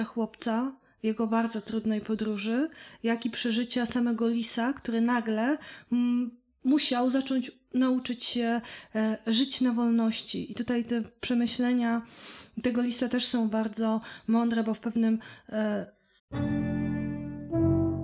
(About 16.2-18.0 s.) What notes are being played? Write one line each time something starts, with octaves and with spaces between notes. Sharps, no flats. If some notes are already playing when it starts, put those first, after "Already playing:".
F1 D4
F#1 E4